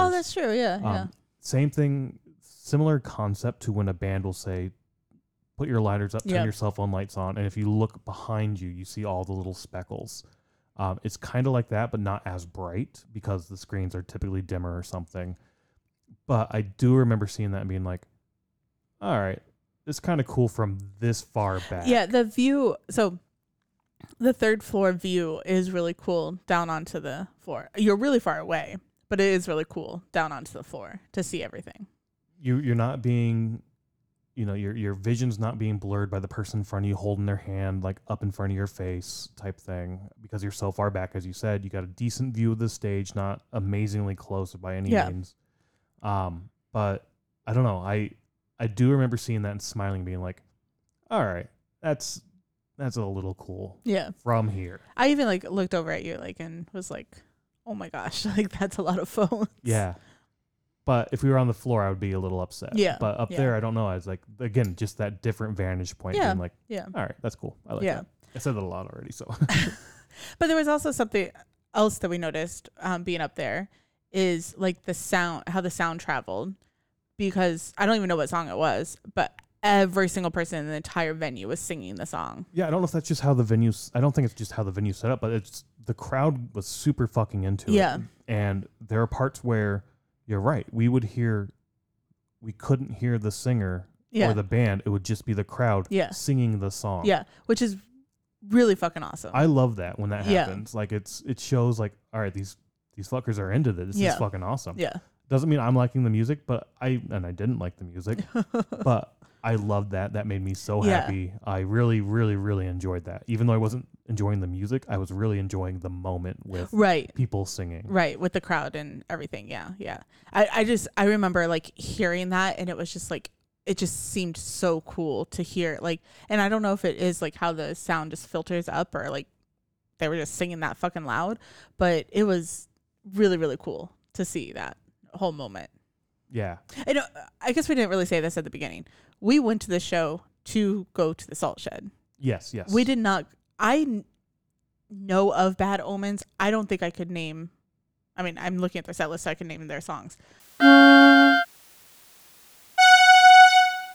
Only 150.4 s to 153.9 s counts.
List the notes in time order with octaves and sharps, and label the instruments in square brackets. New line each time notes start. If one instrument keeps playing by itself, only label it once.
[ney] C#4 [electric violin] F5 G6
[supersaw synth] F#5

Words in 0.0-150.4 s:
Oh, that's true. Yeah. yeah. Um, same thing, similar concept to when a band will say, "Put your lighters up, turn Yep. your cell phone lights on," and if you look behind you, you see all the little speckles. Um, it's kind of like that, but not as bright because the screens are typically dimmer or something. But I do remember seeing that and being like, "All right, it's kind of cool from this far back." Yeah, the view. So the third floor view is really cool down onto the floor. You're really far away, but it is really cool down onto the floor to see everything. you you're not being you know your your vision's not being blurred by the person in front of you holding their hand like up in front of your face type thing because you're so far back as you said you got a decent view of the stage not amazingly close by any Yeah. means um but i don't know i i do remember seeing that and smiling being like all right that's that's a little cool Yeah. from here I even like looked over at you like and was like, "Oh my gosh, like that's a lot of phones." yeah but if we were on the floor i would be a little upset Yeah, but up yeah. there i don't know i was like again just that different vantage point Yeah. being like Yeah. all right that's cool i like Yeah. that i said that a lot already so But there was also something else that we noticed um, being up there is like the sound, how the sound traveled, because I don't even know what song it was, but every single person in the entire venue was singing the song. yeah i don't know if that's just how the venues i don't think it's just how the venue set up but it's the crowd was super fucking into Yeah. it and there are parts where you're right we would hear we couldn't hear the singer Yeah. or the band it would just be the crowd Yeah. singing the song Yeah, which is really fucking awesome. i love that when that Yeah. happens like it's it shows like all right these these fuckers are into this this Yeah. is fucking awesome yeah. doesn't mean i'm liking the music but i and i didn't like the music but I loved that. That made me so Yeah. happy. I really, really, really enjoyed that. Even though I wasn't enjoying the music, I was really enjoying the moment with Right. people singing. Right. With the crowd and everything. Yeah. Yeah. I, I just, I remember like hearing that and it was just like, it just seemed so cool to hear. Like, and I don't know if it is like how the sound just filters up or like they were just singing that fucking loud, but it was really, really cool to see that whole moment. Yeah. And uh, I guess we didn't really say this at the beginning. We went to the show to go to the salt shed. Yes. Yes. We did not. I n- know of Bad Omens. I don't think I could name. I mean, I'm looking at their set list, so I can name their songs,